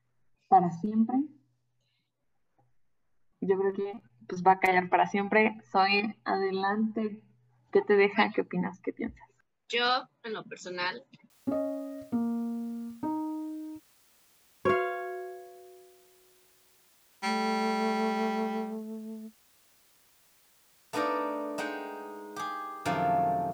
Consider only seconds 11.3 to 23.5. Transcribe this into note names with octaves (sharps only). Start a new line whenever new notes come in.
C#4 D#5
A#3
D#4
F#4 B4 C#5 F5
G3 A3
A3 B3 D4 D#4 A#4 D5
G#3 D#4 F#5 G5
G4 G#4
F#2 C3 D#3 F3 A3 F5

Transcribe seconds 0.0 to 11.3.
para siempre. Yo creo que pues va a callar para siempre. Soy adelante. ¿Qué te deja? ¿Qué opinas? ¿Qué piensas? Yo, en lo personal,